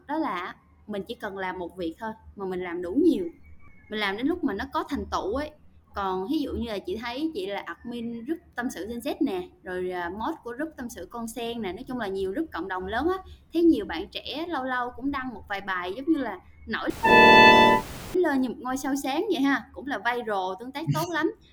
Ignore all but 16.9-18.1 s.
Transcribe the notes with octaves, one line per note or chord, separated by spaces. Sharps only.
G2 A#2 D#3 A3 A5 B5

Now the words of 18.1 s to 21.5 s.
lên như một ngôi sao sáng vậy ha cũng là viral tương tác tốt lắm.